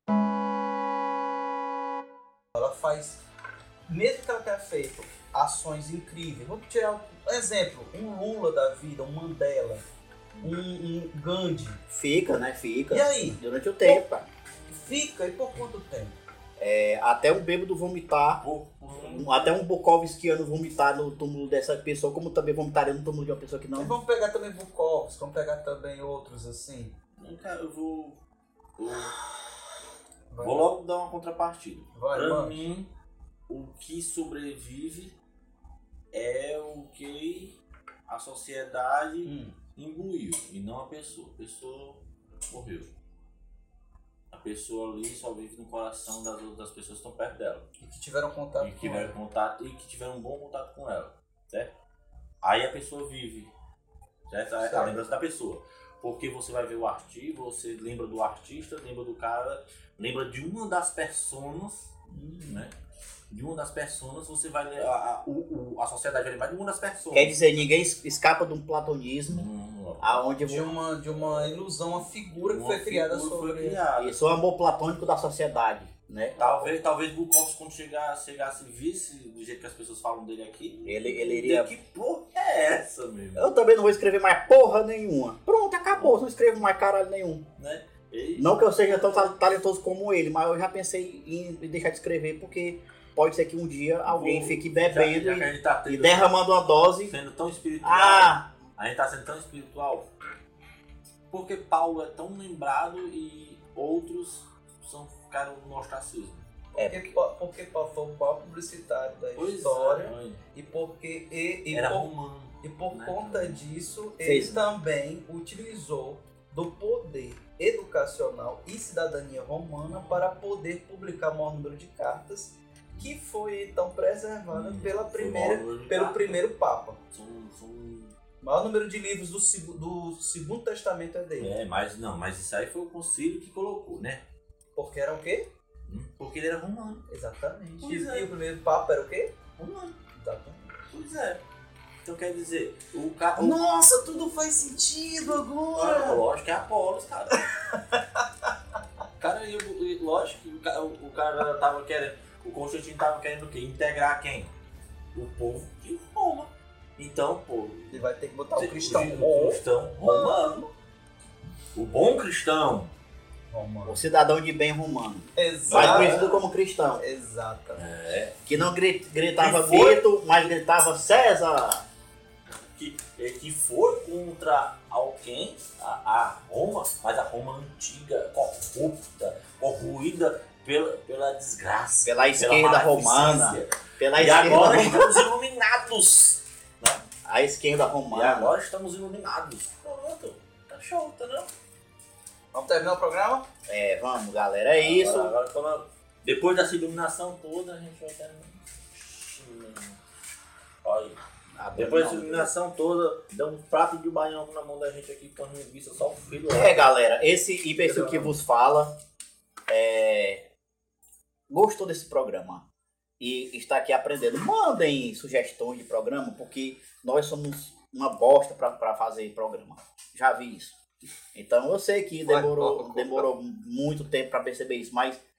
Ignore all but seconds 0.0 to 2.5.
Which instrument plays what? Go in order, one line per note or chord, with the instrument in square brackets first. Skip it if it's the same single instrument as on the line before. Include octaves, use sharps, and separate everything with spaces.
[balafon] G#3 [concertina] C#4 B4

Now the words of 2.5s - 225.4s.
Ela faz, mesmo que ela tenha feito ações incríveis. Vamos tirar um exemplo: um Lula da vida, um Mandela, um, um Gandhi. Fica, né? Fica. E aí? Durante o tempo, cara. Fica e por quanto tempo? É, até um bêbado vomitar, Por, por, um- até um Bukowskiano vomitar no túmulo dessa pessoa, como também vomitaria no túmulo de uma pessoa que E não. vamos pegar também Bukowski, vamos pegar também outros assim. Não, cara, eu vou. eu Vai, vou logo dar uma contrapartida. vai, pra mano. mim, o que sobrevive é o que a sociedade Hum, imbuiu e não a pessoa. A pessoa morreu. A pessoa ali só vive no coração das outras pessoas que estão perto dela. e que tiveram contato E que com tiveram ela. contato e que tiveram um bom contato com ela, certo? Aí a pessoa vive, certo? Certo. A lembrança da pessoa. Porque você vai ver o artigo, você lembra do artista, lembra do cara, lembra de uma das personas, né? De uma das personas, você vai ler, a, a, a sociedade vai lembrar de uma das pessoas. Quer dizer, ninguém es- escapa de um platonismo, Hum, aonde De uma, de uma ilusão, uma figura que uma foi criada sobre. Foi criada. isso é o amor platônico da sociedade, né? Talvez, talvez Bukowski quando chegasse, chegasse e visse do jeito que as pessoas falam dele aqui, Ele, ele iria. que porra é essa, mesmo? Eu também não vou escrever mais porra nenhuma. Pronto, acabou, não escrevo mais caralho nenhum. Né? E- Não que eu seja tão ta- talentoso como ele, mas eu já pensei em deixar de escrever porque pode ser que um dia alguém Vou- fique já- bebendo já a e, tá e derramando uma dose. sendo tão espiritual. Ah, A gente tá sendo tão espiritual. Porque Paulo é tão lembrado e outros são, ficaram no ostracismo. Porque, pa- porque pa- foi o pau publicitário da Pois história é, e porque e, e Era por, romano. e por né, conta também. disso ele também utilizou do poder educacional e cidadania romana para poder publicar o maior número de cartas que foi então preservada Hum, pela primeira pelo cara? primeiro papa. O maior número de livros do, do segundo testamento é dele. É, mas não, mas isso aí foi o concílio que colocou, né? Porque era o quê? Hum, Porque ele era romano. Exatamente. Pois e, é. o primeiro papa era o quê? Romano. Exatamente. Pois é. Então quer dizer, o cara. Nossa, tudo faz sentido agora! Lógico que é Apolos, cara. cara, e, o- e lógico que o, ca- o, o cara tava querendo. O Constantino tava querendo o quê? Integrar quem? O povo de Roma. Então, pô. Ele vai ter que botar o cristão o bom. cristão romano. O bom cristão. Romano. o cidadão de bem romano. mais Exato. conhecido como cristão. Exatamente. É. Que não gri- gritava? Bito, mas gritava César. Que, é, que foi contra alguém, a, a Roma, mas a Roma antiga, corrupta, corroída pela, pela desgraça. Pela esquerda romana. maleficência. Pela E esquerda, agora romana. estamos iluminados. a esquerda E romana. agora estamos iluminados. Pronto. Tá show, entendeu? Vamos terminar o programa? É, vamos, galera, é isso. Agora, agora, depois dessa iluminação toda, a gente vai ter. Olha, Ah, depois dessa não. iluminação toda, dá um prato de baião na mão da gente aqui com linguiça só o filho. É, galera, esse imbecil que vos fala é, gostou desse programa e está aqui aprendendo. Mandem sugestões de programa, porque nós somos uma bosta para fazer programa. Já vi isso. Então eu sei que demorou, demorou muito tempo para perceber isso, mas